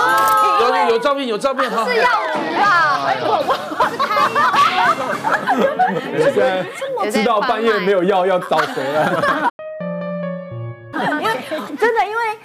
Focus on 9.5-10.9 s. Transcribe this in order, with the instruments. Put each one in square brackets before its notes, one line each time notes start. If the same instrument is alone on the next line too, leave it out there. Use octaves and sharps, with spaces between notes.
[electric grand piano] D#5
[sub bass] F3 [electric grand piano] D5
[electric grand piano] D5
C#5
[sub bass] A#2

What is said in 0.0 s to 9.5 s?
有有有照片，有照片哈。是药局吧？哎，我我是开。知道半夜没有药要找谁了？